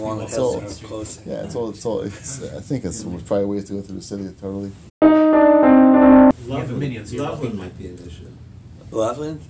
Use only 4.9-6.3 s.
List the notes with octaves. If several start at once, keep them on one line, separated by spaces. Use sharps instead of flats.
D#4
D4
C4
D4
C4
D4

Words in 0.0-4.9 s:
Walnut So- Hills close. Yeah, it's all. It's all. It's. I think it's probably ways to go through the city totally.